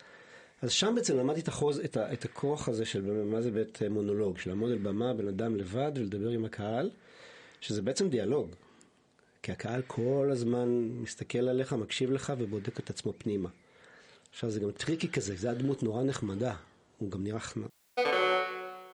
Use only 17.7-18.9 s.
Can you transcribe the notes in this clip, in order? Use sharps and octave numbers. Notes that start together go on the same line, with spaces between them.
B3
D3
F#3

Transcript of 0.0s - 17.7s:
אז שם בעצם למדתי את, החוז, את, ה, את הכוח הזה של מה זה בית מונולוג, של לעמוד על במה, בן אדם לבד ולדבר עם הקהל, שזה בעצם דיאלוג. כי הקהל כל הזמן מסתכל עליך, מקשיב לך ובודק את עצמו פנימה. עכשיו זה גם טריקי כזה, זה הדמות נורא נחמדה. הוא גם נראה,